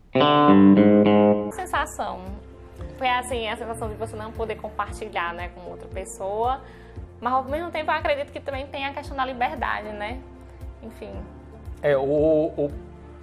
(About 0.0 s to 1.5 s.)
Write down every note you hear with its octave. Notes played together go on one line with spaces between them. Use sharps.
C3
D3
G2
G#2
G#2